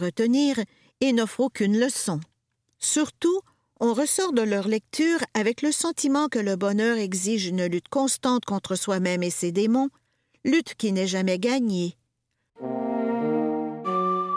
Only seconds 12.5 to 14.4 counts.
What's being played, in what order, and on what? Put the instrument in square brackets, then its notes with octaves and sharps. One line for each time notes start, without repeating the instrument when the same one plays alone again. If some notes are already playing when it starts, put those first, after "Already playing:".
[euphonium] C3 [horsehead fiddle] A#3
[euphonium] D#3
[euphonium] F#3 [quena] D6